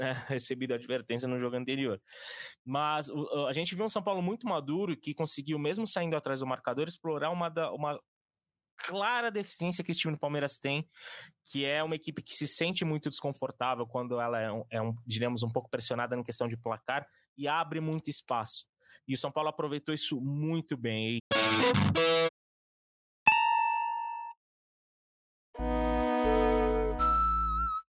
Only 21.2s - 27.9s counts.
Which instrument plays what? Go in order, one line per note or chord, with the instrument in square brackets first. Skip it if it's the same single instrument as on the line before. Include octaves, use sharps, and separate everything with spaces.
[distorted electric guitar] E4 C#5
C4 B4
D2 G2
E4 B4
[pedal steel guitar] A5 A#5
[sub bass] A1 [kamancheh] B3 D#4
[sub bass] G1 [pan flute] A4
[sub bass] A1 [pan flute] E6